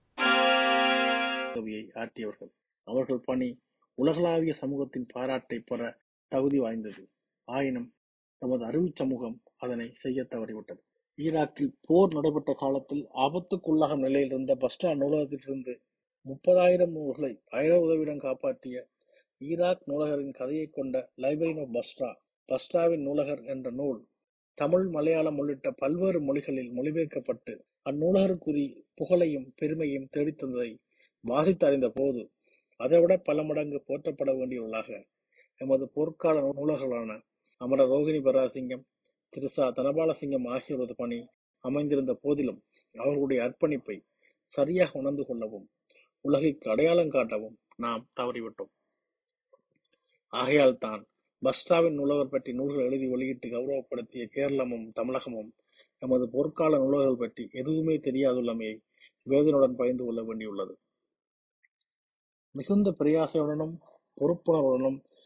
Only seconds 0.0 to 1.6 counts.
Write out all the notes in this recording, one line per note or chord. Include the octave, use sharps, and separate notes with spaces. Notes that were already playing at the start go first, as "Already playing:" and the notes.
A#3 C4 G4 F6 G#6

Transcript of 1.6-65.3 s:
சேவையை ஆற்றியவர்கள். அவர்கள் பணி உலகளாவிய சமூகத்தின் பாராட்டை பெற தகுதி வாய்ந்தது. ஆயினும் நமது அறிவுச் சமூகம் அதனை செய்யத் தவறிவிட்டது. ஈராக்கில் போர் நடைபெற்ற காலத்தில் ஆபத்துக்குள்ளாகும் நிலையில் இருந்த பஸ்டா நூலகத்திலிருந்து முப்பதாயிரம் நூல்களை அயல உதவியுடன் காப்பாற்றிய ஈராக் நூலகரின் கதையைக் கொண்ட லைப்ரரி ஆஃப் பஸ்ரா, பஸ்ராவின் நூலகர் என்ற நூல் தமிழ், மலையாளம் உள்ளிட்ட பல்வேறு மொழிகளில் மொழிபெயர்க்கப்பட்டு அந்நூலகருக்குரிய புகழையும் பெருமையும் தேடித்தந்ததை வாசித்தறிந்த போது, அதைவிட பல மடங்கு போற்றப்பட வேண்டியவர்களாக எமது போர்க்கால நூலகர்களான அமர ரோகிணி பராசிங்கம் திருசா தனபாலசிங்கம் ஆகியோரது பணி அமைந்திருந்த போதிலும், அவர்களுடைய அர்ப்பணிப்பை சரியாக உணர்ந்து கொள்ளவும், உலகிற்கு அடையாளம் காட்டவும் நாம் தவறிவிட்டோம். ஆகையால்தான் பஸ்டாவின் நூலகர் பற்றி நூல்கள் எழுதி வெளியிட்டு கௌரவப்படுத்திய கேரளமும், தமிழகமும் எமது போர்க்கால நூலகர்கள் பற்றி எதுவுமே தெரியாதுள்ளமையை வேதனுடன் பயந்து கொள்ள வேண்டியுள்ளது. மிகுந்த பிரயாசையுடனும், பொறுப்புணர்வுடனும்,